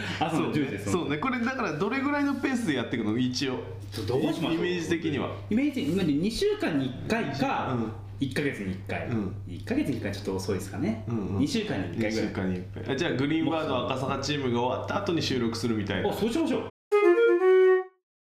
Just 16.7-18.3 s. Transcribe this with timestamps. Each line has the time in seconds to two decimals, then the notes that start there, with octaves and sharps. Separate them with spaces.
16.92 G#4
17.04 F4
17.15 A#4
17.27 F4
17.39 F#4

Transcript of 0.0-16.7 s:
朝の10時ですそうね。これだからどれぐらいのペースでやっていくの？一応。どうしましょう。イメージ的には。イメージ今で2週間に1回か、うん 1か月に1回、うん。1か月に1回ちょっと遅いですかね、うんうん。2週間に1 1回ぐらい。週間に1回。あじゃあグリーンバード赤坂チームが終わった後に収録するみたいな。おそうしましょう。